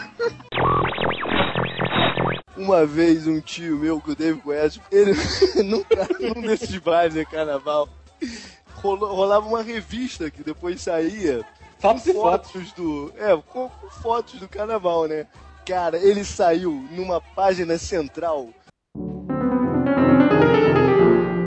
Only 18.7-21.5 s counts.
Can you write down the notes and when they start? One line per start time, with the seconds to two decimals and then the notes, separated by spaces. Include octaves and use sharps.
18.95 D2 D3 F#3
19.29 D2 D3 F#3 C4
19.41 B3
19.52 B3
19.63 F2 C3 D#3 C4
19.74 D4
19.86 C#4
19.96 F2 C3 D#3 C4
20.09 C#4
20.20 D4
20.30 F2 C3 D#3 G#4
20.42 A#4
20.54 A4
20.65 F2 C3 D#3
20.76 G#4
20.88 G4
20.99 A#1 A#2 F3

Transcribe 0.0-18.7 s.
Uma vez um tio meu que o David conhece, ele nunca, num desses bailes de carnaval, rolava uma revista que depois saía Fotos com fotos. fotos do. É, com, com fotos do carnaval, né? Cara, ele saiu numa página central